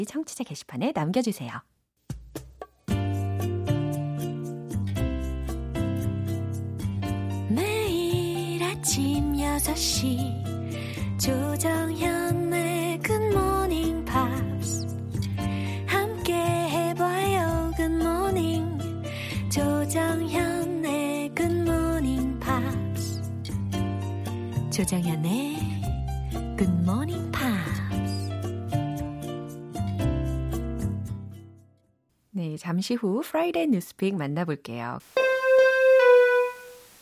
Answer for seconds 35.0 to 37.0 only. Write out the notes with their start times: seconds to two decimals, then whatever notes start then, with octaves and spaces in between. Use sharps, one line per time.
35.17 C5
35.58 C5
35.99 B4